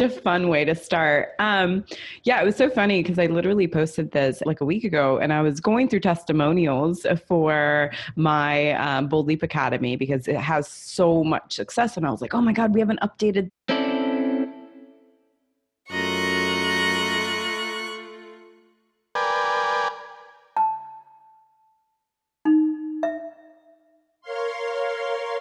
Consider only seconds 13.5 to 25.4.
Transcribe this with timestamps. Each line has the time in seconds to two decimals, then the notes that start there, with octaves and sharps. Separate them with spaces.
13.69 C4 C#4 E4 A4 D5
15.91 F#2 A3 F4 D#5 A#5 C#6 F#6
19.15 A#4 B4 D5 G5 G#5
20.57 A5
22.45 D#4
23.03 E5
24.21 A#4 C#5 F5 C6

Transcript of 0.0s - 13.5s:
a fun way to start. Um, yeah, it was so funny because I literally posted this like a week ago and I was going through testimonials for my um, Bold Leap Academy because it has so much success. And I was like, oh my God, we haven't updated